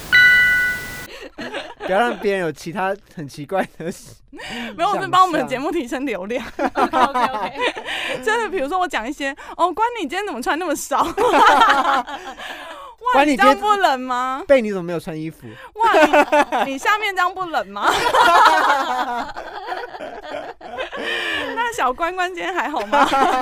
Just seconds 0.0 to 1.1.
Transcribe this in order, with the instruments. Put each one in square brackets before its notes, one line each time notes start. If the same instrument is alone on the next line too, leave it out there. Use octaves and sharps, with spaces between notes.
[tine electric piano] F#6 B6